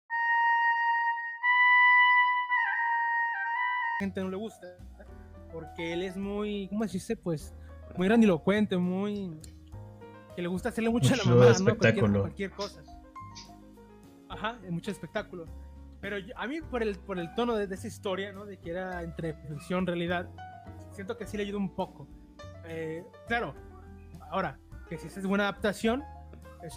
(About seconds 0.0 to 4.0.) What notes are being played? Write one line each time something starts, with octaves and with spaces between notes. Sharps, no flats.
A#5
B5
B5
A#5
G5
A#5
G5
A#5
B5
A#5